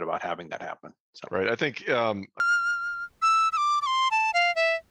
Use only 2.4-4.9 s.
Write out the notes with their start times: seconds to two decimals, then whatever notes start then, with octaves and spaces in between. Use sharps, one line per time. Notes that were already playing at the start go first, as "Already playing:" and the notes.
Already playing: F6
3.22 E6
3.52 E6
3.57 D6
3.82 D6
3.86 C6
4.11 A5
4.34 F5
4.56 E5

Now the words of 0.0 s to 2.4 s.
about having that happen. So. Right. I think um,